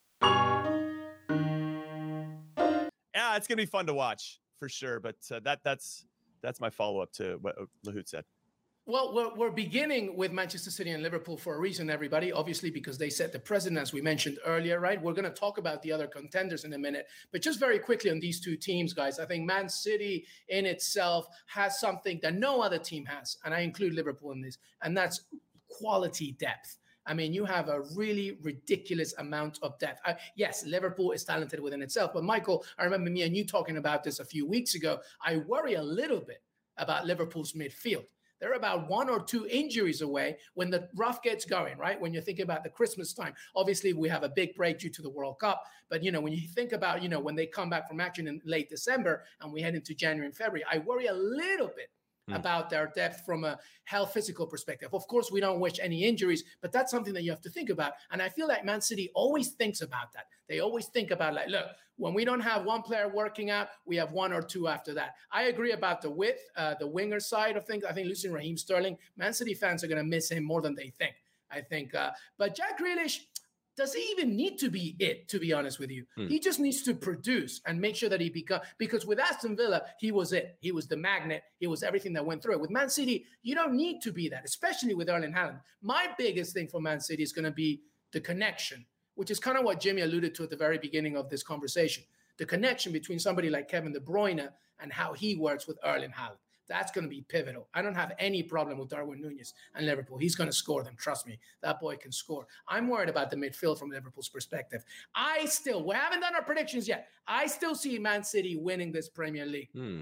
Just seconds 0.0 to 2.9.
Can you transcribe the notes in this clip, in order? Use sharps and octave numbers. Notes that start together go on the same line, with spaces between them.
G2 B2 G#5 C#6 G#6 F7
D#4
D#3
D4 D#4 F4 C5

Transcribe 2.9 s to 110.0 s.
yeah, it's going to be fun to watch for sure. But uh, that that's that's my follow up to what Lahoud said. Well, we're, we're beginning with Manchester City and Liverpool for a reason, everybody. Obviously, because they set the precedent, as we mentioned earlier, right? We're going to talk about the other contenders in a minute. But just very quickly on these two teams, guys, I think Man City in itself has something that no other team has. And I include Liverpool in this, and that's quality depth. I mean, you have a really ridiculous amount of depth. Uh, yes, Liverpool is talented within itself. But Michael, I remember me and you talking about this a few weeks ago. I worry a little bit about Liverpool's midfield they're about one or two injuries away when the rough gets going, right? When you think about the Christmas time. Obviously, we have a big break due to the World Cup. But, you know, when you think about, you know, when they come back from action in late December and we head into January and February, I worry a little bit mm. about their depth from a health physical perspective. Of course, we don't wish any injuries, but that's something that you have to think about. And I feel like Man City always thinks about that. They always think about like, look, when we don't have one player working out, we have one or two after that. I agree about the width, uh, the winger side of things. I think losing Raheem Sterling, Man City fans are going to miss him more than they think. I think, uh, but Jack Grealish, does he even need to be it to be honest with you? Hmm. he just needs to produce and make sure that he become because with aston villa he was it. He was the magnet. He was everything that went through it. With man city you don't need to be that especially with erling haaland. My biggest thing for man city is going to be the connection which is kind of what jimmy alluded to at the very beginning of this conversation. The connection between somebody like kevin de bruyne and how he works with erling haaland that's going to be pivotal. I don't have any problem with Darwin Nunez and Liverpool. He's going to score them. Trust me. That boy can score. I'm worried about the midfield from Liverpool's perspective. I still, we haven't done our predictions yet. I still see Man City winning this Premier League, hmm.